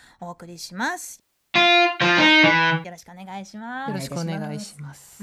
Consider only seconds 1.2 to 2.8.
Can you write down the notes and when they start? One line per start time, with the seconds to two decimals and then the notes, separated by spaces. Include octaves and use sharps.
1.56 F4
2.01 F3 F4
2.18 D#4
2.44 E3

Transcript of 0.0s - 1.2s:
お送りします。